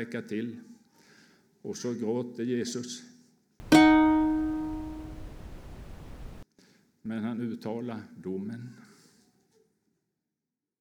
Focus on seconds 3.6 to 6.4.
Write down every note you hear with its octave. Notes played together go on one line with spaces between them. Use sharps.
D#4 F#5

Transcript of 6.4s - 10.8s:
men han uttalar domen.